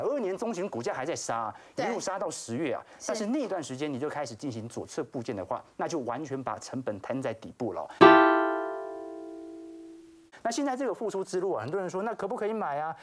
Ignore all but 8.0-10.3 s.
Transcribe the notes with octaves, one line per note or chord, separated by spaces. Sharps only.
E4 F4 G4 A4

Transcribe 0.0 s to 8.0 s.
二年中旬股价还在杀，一路杀到十月啊，但是那段时间你就开始进行左侧部件的话，那就完全把成本摊在底部了。